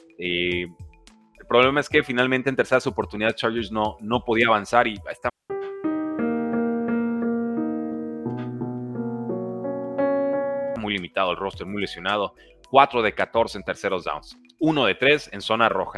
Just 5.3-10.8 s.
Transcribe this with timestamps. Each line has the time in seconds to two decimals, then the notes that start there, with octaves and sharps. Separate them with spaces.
5.50 G4
5.84 D#4
6.19 A#3
6.53 A#3
6.88 A#3
7.22 A#3
7.57 D#4
7.91 A#3
8.25 B2
8.61 B2
8.95 A#3
9.29 F#3
9.64 C#4
9.98 C#4
10.33 C#4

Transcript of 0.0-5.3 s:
Eh, el problema es que finalmente en terceras oportunidades Chargers no, no podía avanzar y está